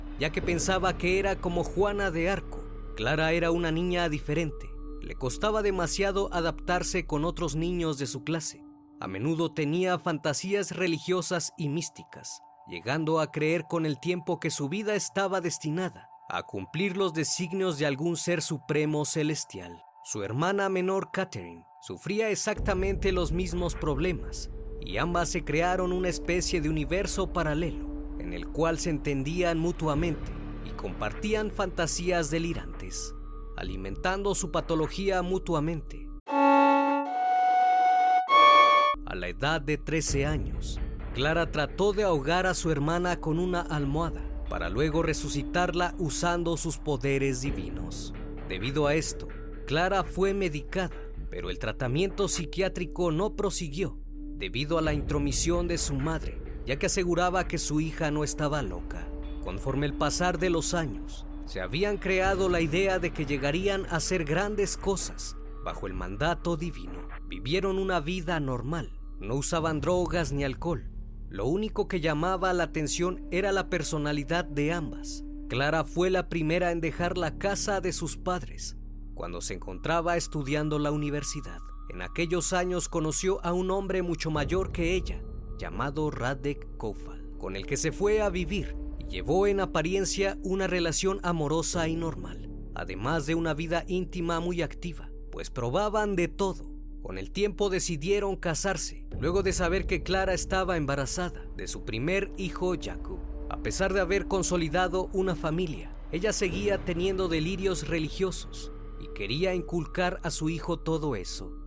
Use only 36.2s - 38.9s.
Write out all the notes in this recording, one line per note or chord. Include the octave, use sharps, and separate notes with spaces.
C#4 A5
F#5
D5 C#6